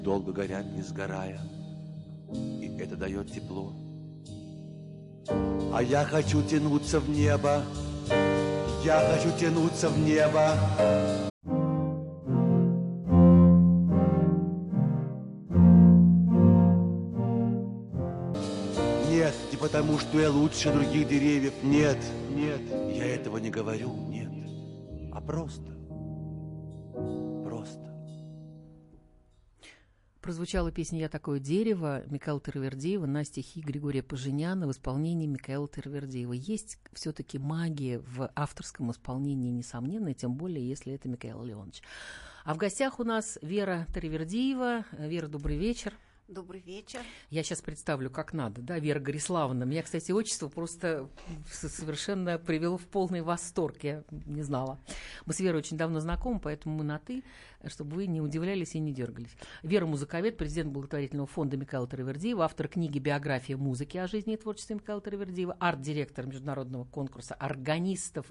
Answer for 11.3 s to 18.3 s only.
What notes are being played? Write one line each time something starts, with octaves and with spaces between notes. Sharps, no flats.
F2 D#3 C4
C3 F3 A#3
F2 F3 C4
F2 D#3 G3 C4
C3 D#3 G3 A#3
F2 F3 A#3
G2 F3 A#3
A#2 G3 A#3
F2 C3 F3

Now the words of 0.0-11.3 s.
долго горят, не сгорая, и это дает тепло. А я хочу тянуться в небо, я хочу тянуться в небо.